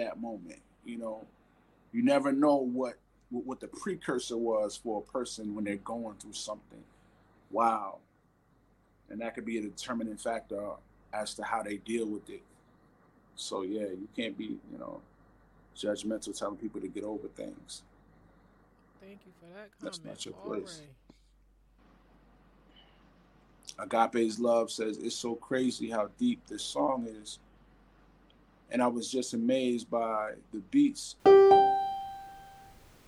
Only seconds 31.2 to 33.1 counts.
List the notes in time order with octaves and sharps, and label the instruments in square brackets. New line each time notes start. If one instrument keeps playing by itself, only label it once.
[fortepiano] G4
G5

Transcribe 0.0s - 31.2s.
that moment. You know, you never know what what the precursor was for a person when they're going through something. Wow. And that could be a determining factor as to how they deal with it. So yeah, you can't be, you know, judgmental telling people to get over things. Thank you for that comment. That's not your place. Agape's Love says it's so crazy how deep this song is. And I was just amazed by the beats